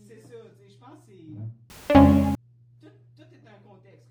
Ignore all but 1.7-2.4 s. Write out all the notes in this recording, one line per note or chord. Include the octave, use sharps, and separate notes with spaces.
D4
F2 C#3 G#3 C#4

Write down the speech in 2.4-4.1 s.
Tout, tout est un contexte.